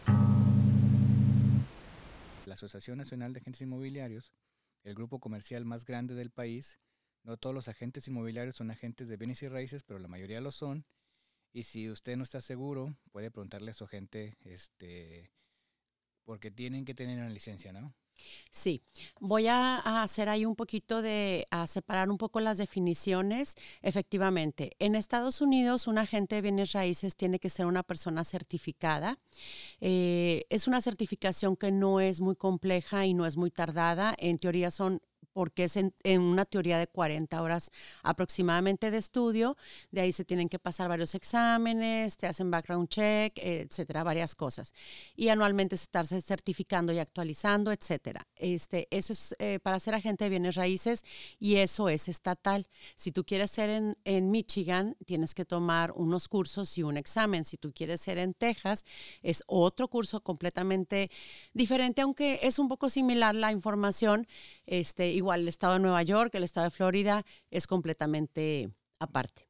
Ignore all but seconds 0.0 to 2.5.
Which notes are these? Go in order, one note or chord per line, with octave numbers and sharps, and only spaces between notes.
C2 G#2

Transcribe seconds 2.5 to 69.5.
la Asociación Nacional de Agentes Inmobiliarios, el grupo comercial más grande del país. No todos los agentes inmobiliarios son agentes de bienes y raíces, pero la mayoría lo son. Y si usted no está seguro, puede preguntarle a su agente este, porque tienen que tener una licencia, ¿no? Sí, voy a, hacer ahí un poquito de, a separar un poco las definiciones. Efectivamente, en Estados Unidos un agente de bienes raíces tiene que ser una persona certificada. Eh, es una certificación que no es muy compleja y no es muy tardada. En teoría son porque es en, una teoría de 40 horas aproximadamente de estudio. De ahí se tienen que pasar varios exámenes, te hacen background check, etcétera, varias cosas. Y anualmente se estarse certificando y actualizando, etcétera. Este, eso es eh, para ser agente de bienes raíces y eso es estatal. Si tú quieres ser en, en Michigan, tienes que tomar unos cursos y un examen. Si tú quieres ser en Texas, es otro curso completamente diferente, aunque es un poco similar la información. Este, igual el estado de Nueva York, el estado de Florida es completamente aparte.